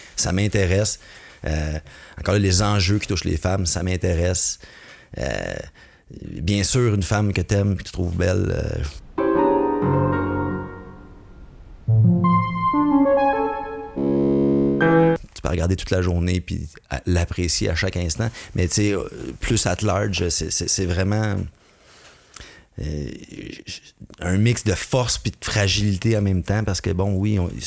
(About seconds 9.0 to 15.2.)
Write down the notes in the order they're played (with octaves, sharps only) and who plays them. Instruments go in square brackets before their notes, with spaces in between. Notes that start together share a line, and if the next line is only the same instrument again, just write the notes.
[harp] C#4 E4 G4 C5 C#5
B3 D4 G#4 A#5
F#1
C5
A#4 C#6 C#7
[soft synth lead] A2
F3
C6
C6
D4
C#4
C#5
G#5
A4
[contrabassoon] C#2
[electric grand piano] E3 G6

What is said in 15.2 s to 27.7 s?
tu peux regarder toute la journée puis l'apprécier à chaque instant. Mais tu sais, plus at large, c'est- vraiment un mix de force puis de fragilité en même temps parce que bon oui